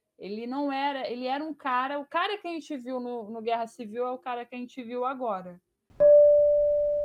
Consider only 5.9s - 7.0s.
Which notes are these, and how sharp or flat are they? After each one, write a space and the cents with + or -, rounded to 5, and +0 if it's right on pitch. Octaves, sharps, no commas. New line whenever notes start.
D5 +0